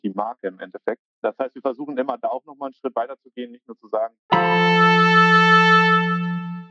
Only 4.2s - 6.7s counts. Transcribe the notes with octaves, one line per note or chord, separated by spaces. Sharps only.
F3 A4 A#5 B5